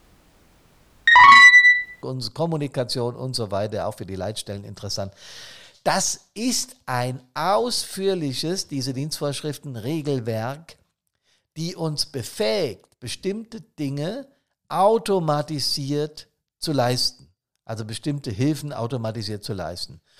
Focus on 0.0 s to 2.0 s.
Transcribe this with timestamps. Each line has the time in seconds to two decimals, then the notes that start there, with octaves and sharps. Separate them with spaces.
1.07 A#6
1.16 B5
1.24 C#6
1.32 B6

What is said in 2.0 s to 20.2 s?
und Kommunikation und so weiter, auch für die Leitstellen interessant. Das ist ein ausführliches, diese Dienstvorschriften, Regelwerk, die uns befähigt, bestimmte Dinge automatisiert zu leisten. Also bestimmte Hilfen automatisiert zu leisten.